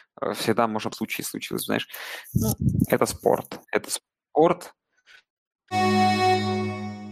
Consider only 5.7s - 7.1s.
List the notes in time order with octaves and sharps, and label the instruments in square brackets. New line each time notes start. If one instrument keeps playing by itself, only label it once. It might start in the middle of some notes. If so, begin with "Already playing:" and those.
Already playing: [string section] G#2 [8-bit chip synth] F#4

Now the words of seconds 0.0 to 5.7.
Э, всегда можно в случае случилось, знаешь. Ну, это спорт. Это спорт.